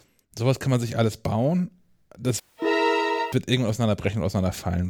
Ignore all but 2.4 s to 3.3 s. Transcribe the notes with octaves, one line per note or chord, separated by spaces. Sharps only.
E4 G#4 A#4 E5 A#5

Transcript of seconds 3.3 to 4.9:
wird irgendwann auseinanderbrechen und auseinanderfallen,